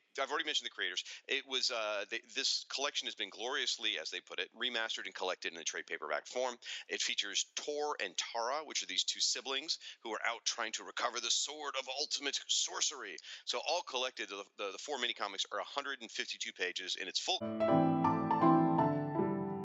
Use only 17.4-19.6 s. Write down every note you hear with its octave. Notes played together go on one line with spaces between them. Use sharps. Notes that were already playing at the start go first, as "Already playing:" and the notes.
Already playing: A2 D5
E5
E3 C4 E4 D5 G5
A2 A5 D6
A5
E3 C4 E4 G5 C6
D3 E5 A5
G3 E4